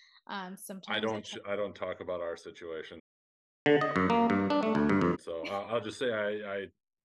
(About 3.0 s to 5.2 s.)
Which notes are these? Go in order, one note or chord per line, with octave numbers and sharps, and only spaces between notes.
D3
D#5
F#2
A#3
G2
D4
A3
D2
G2
F2